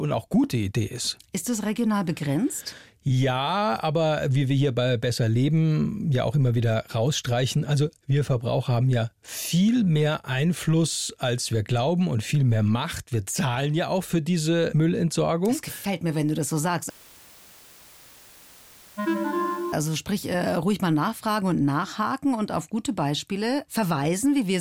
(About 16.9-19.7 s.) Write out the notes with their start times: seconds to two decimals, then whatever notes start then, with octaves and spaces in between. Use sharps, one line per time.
18.98 G#3
19.06 E4
19.15 G3
19.24 D4
19.32 F4